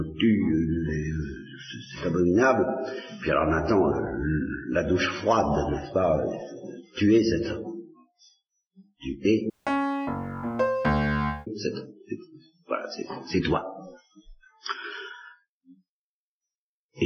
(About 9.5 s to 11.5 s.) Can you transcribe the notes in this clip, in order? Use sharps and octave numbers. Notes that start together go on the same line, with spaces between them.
C#4
F#1
A#2
C5
D2